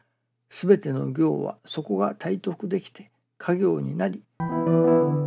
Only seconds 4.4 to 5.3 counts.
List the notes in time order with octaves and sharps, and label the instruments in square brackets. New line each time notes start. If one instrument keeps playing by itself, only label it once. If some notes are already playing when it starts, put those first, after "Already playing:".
Already playing: [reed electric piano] E3 G5 B5
B3 E4
E3 B4 D5
B3 E4
D3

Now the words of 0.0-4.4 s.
すべての行はそこが体得できて家業になり